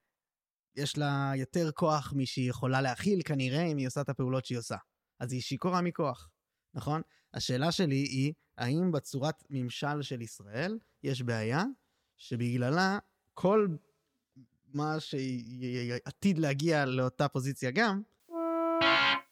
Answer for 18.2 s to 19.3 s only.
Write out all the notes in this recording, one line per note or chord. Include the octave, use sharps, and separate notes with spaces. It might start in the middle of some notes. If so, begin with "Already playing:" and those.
E4
C#4 F4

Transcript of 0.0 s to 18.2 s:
יש לה יותר כוח משהיא יכולה להכיל, כנראה, אם היא עושה את הפעולות שהיא עושה. אז היא שיכורה מכוח, נכון? השאלה שלי היא, האם בצורת ממשל של ישראל יש בעיה שבגללה כל מה שעתיד להגיע לאותה פוזיציה גם,